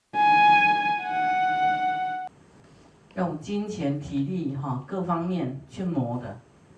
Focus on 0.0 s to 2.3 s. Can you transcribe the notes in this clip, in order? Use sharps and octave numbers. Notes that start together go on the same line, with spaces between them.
G#5
F#5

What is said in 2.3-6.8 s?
用金钱、体力哈各方面去磨的，